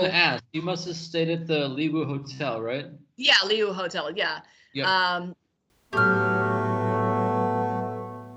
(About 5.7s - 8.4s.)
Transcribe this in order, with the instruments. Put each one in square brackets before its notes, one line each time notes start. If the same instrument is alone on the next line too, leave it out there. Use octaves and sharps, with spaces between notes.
[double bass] A2 F#3 [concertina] A3 [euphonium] B3 [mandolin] G4 F6